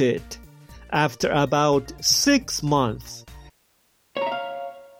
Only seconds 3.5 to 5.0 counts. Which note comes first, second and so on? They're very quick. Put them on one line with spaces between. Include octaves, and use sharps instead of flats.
C#5 A#5 E5 F5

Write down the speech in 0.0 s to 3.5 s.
it. After about six months,